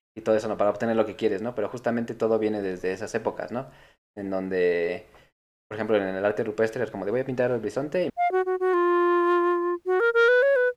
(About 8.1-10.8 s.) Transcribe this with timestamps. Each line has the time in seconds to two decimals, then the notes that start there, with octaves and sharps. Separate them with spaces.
8.18 F5
8.32 F#4
8.46 F#4
8.60 F#4
8.74 F4
9.86 F#4
10.00 A#4
10.14 A#4
10.28 B4
10.42 C#5
10.56 B4